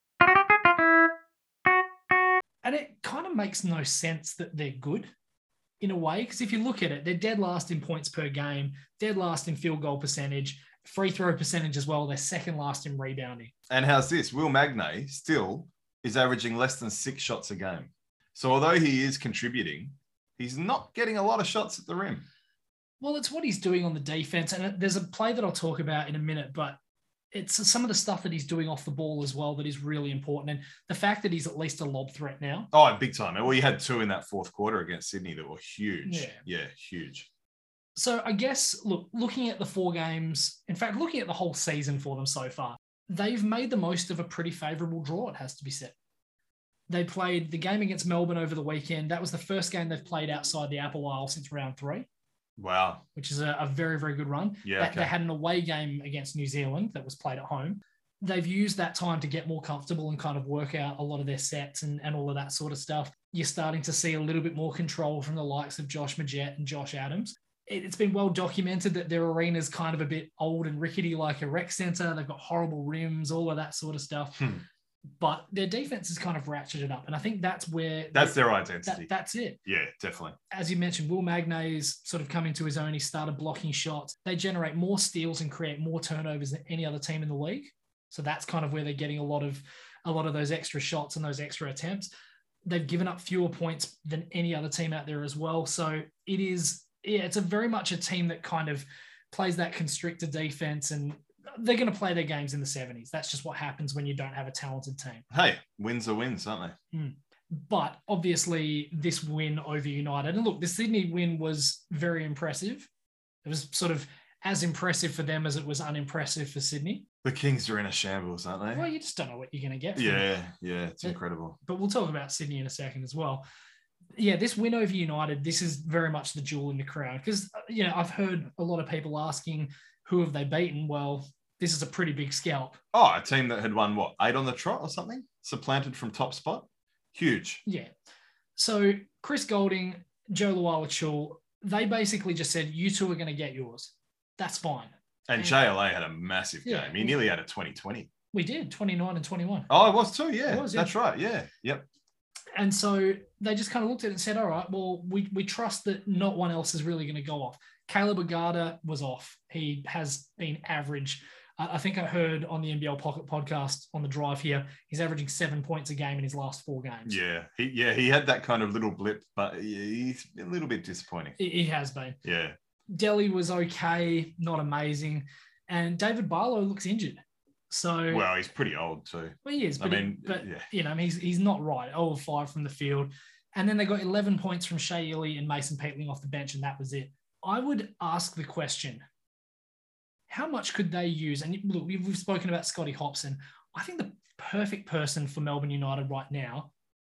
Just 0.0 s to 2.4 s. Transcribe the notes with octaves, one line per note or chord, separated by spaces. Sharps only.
F4
F#4
G4
G#4
F4
E4
F#4
F#4